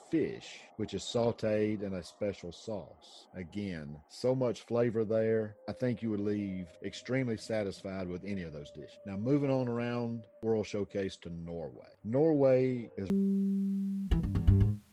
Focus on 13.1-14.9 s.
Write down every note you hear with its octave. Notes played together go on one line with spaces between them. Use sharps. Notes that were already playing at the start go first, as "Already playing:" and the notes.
Already playing: G3
E3
G2
E2
G2
G#2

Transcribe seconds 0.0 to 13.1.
fish, which is sauteed in a special sauce. Again, so much flavor there. I think you would leave extremely satisfied with any of those dishes. Now, moving on around World Showcase to Norway. Norway is